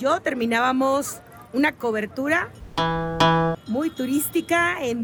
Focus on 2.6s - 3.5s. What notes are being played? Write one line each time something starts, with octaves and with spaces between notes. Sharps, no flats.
E3
E3